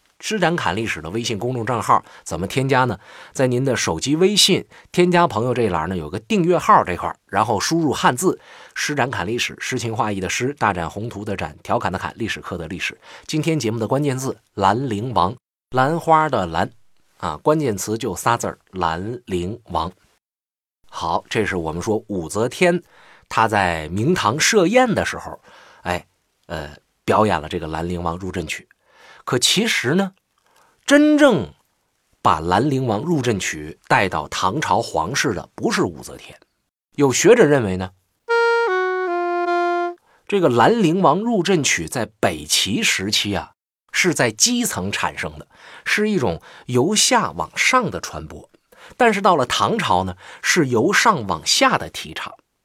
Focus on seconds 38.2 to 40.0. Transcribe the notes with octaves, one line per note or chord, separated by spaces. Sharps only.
A#4
F#4
F4
F4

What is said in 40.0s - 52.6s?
这个《兰陵王入阵曲》在北齐时期啊，是在基层产生的，是一种由下往上的传播。但是到了唐朝呢，是由上往下的提倡。